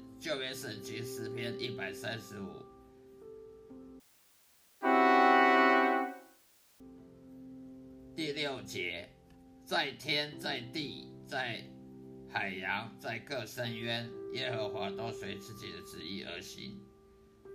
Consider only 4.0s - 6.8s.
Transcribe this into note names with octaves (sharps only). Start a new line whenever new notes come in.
C4 C#4 E4 F#4 G4